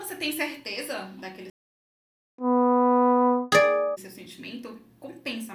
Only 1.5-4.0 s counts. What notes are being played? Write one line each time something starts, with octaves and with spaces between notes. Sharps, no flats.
B3
G#4 D5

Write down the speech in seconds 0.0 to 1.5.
você tem certeza daquele